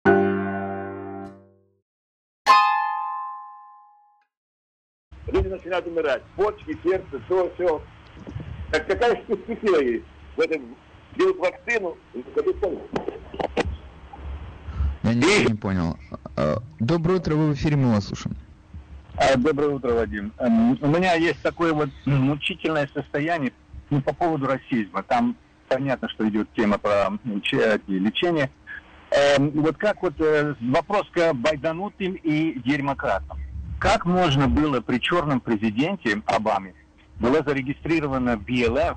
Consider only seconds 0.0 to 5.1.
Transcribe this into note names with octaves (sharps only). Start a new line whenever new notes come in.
G2 F4 G4 F#6
G#5 A5 C6 D#6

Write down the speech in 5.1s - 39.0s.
люди начинают умирать. Почки, сердце, все, все. Так какая же перспектива есть в этом делают вакцину и дадут помощь? Я ничего не понял. А, Доброе утро, вы в эфире, мы вас слушаем. А, Доброе утро, Вадим. Эм, У меня есть такое вот мучительное состояние ну, по поводу расизма. Там понятно, что идет тема про лечение. Эм, Вот как вот э, вопрос к байданутым и демократам. Как можно было при черном президенте Обаме было зарегистрировано БЛМ